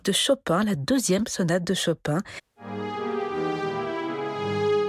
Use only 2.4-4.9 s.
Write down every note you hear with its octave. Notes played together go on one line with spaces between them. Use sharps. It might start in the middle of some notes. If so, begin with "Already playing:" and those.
G#2 G3 A#3 G#4
B2 A#3 G4
E2 D#3 G#3 B3 G4
A#2 A#3 E4
C#3 G#3 B3 G#4
G#2 D#3 G3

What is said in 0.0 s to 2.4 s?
de Chopin, la deuxième sonate de Chopin,